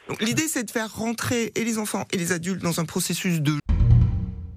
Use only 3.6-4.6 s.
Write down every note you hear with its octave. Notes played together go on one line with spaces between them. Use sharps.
E2
A#2
F2
F#2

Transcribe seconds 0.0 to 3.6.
L'idée c'est de faire rentrer et les enfants et les adultes dans un processus de